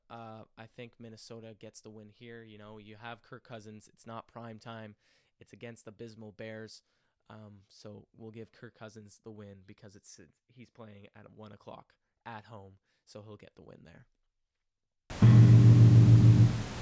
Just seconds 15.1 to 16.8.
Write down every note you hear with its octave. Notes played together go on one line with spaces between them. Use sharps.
A1 G2 A#2 G#3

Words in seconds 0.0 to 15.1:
Uh, I think Minnesota gets the win here. You know, you have Kirk Cousins. It's not prime time. It's against the abysmal Bears. Um, so we'll give Kirk Cousins the win because it's he's playing at one o'clock at home, so he'll get the win there.